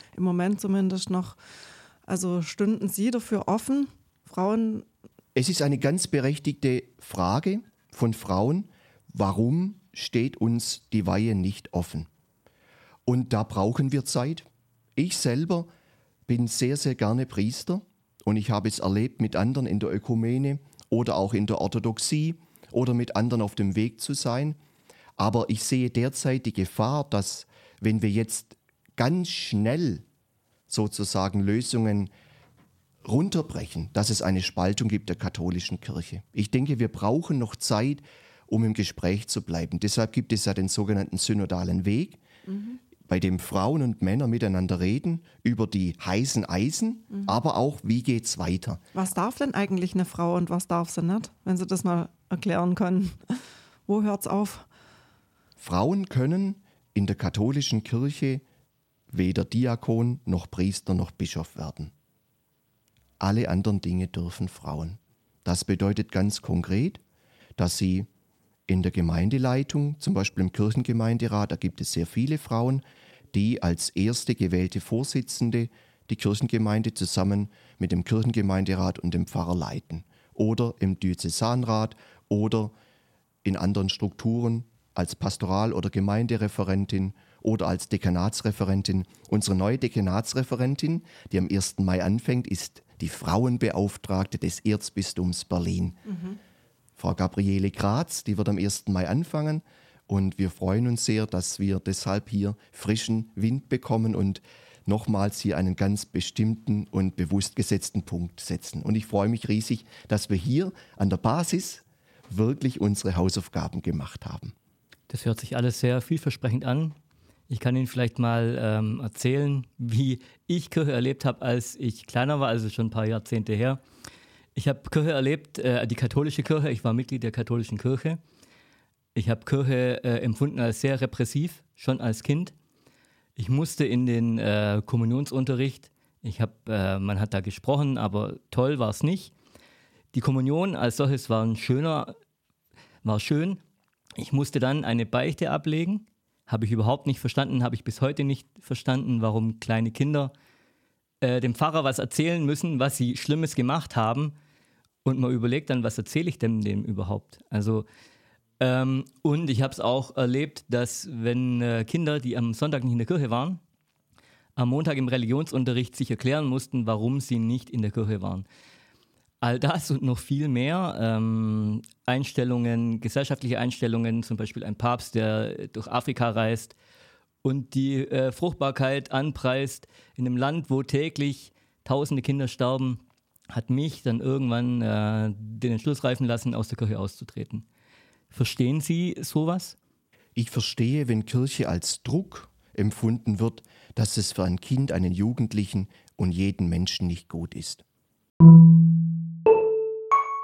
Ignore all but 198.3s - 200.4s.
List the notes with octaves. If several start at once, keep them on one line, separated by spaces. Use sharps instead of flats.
E3
A4
C#6